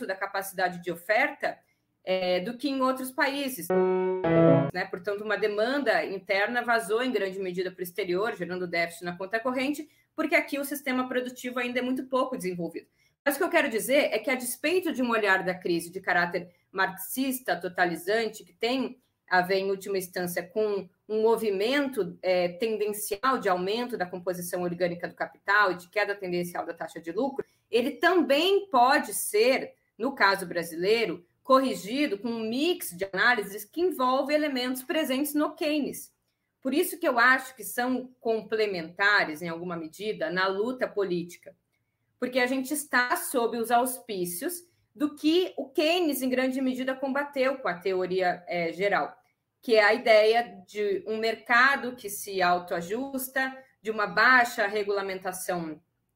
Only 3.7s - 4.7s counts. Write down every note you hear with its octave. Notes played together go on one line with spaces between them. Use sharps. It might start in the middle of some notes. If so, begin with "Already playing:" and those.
Already playing: F#3 F#4
E3 E4
E3 E4
C#3 C#4